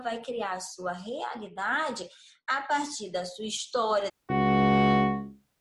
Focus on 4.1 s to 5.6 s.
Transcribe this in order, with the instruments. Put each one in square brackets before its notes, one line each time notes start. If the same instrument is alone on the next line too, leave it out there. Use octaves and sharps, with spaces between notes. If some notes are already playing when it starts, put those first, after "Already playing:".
[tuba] C#2 [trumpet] F#4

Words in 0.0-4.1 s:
vai criar a sua realidade a partir da sua história,